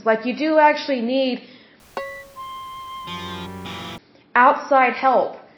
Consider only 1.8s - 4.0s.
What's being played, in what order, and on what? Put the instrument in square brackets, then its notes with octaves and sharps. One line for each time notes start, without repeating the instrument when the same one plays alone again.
[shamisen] C#5 [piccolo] B6
[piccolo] C6
[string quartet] F#2 G3 [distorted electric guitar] F3
[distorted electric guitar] A#2 E3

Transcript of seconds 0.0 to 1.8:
Like you do actually need